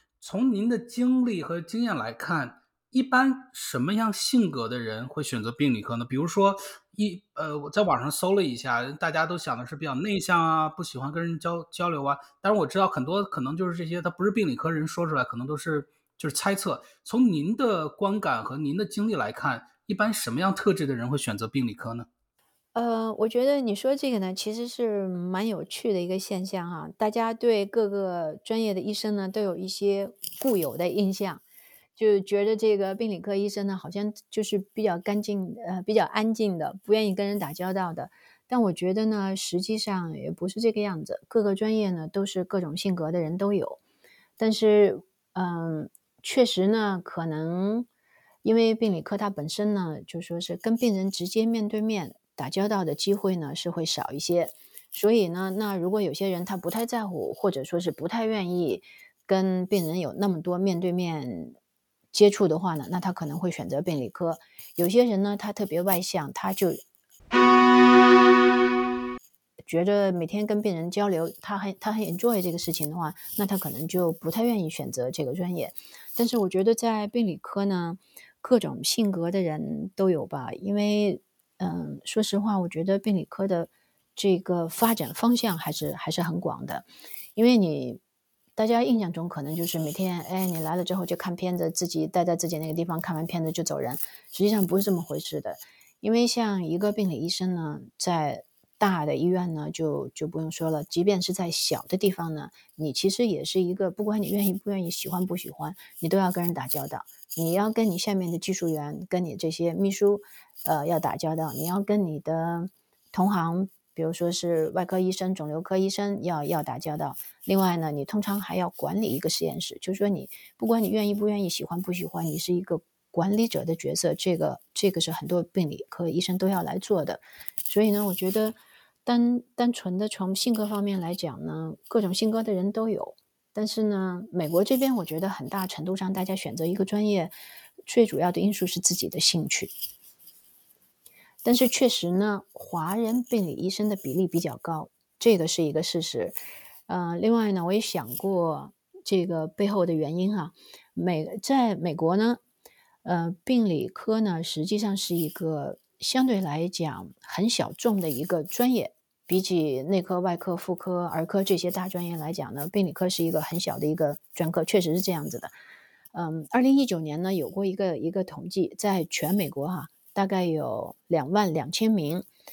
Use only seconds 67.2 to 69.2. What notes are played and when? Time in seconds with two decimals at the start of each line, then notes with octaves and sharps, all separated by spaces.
67.31 B3 F#4